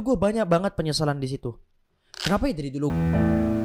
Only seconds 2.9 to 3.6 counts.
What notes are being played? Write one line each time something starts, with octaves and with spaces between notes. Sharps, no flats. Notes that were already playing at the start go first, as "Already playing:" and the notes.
Already playing: E2
A2 D5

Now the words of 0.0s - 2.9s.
gue banyak banget penyesalan di situ. Kenapa ya dari dulu